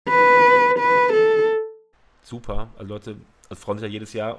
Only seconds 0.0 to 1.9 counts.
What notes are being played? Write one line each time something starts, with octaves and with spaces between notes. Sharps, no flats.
B4
B4
A4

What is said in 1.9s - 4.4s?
super. Also Leute also freuen sich ja jedes Jahr